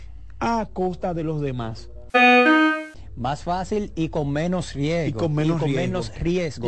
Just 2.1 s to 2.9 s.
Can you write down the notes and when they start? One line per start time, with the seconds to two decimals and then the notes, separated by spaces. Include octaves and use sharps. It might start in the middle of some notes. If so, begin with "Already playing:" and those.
2.15 B3
2.45 D#4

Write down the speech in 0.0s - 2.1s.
a costa de los demás.